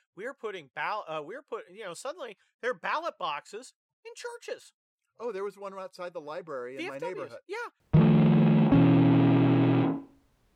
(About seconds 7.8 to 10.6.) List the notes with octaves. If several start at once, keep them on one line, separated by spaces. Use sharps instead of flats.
D#3 F3 A3
B2 E3 C#4